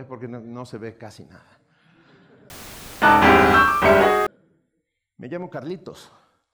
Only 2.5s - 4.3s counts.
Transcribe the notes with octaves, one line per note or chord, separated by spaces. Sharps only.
E1 C#3 D#4 A5 D6 F#6
D1 G1 E2 G#2 C4 G4
C#6 E6 G6
D6
G1 C#2 G3 E5 C#7
F#4 G#4 D#5 F#5